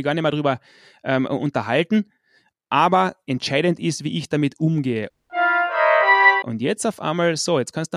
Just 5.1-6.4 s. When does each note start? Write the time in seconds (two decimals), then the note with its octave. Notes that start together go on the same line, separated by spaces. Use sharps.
5.33 E4 F4 F5
5.69 A#4 C5 C#5 D#5 E5 B5
6.01 G4 C#5 B5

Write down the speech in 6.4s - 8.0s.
Und jetzt auf einmal so, jetzt kannst du